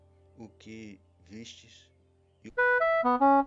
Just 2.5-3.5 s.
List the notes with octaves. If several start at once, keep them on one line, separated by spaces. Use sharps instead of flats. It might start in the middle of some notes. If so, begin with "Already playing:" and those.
B4
E5
B3
C#4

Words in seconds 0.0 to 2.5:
o que vistes e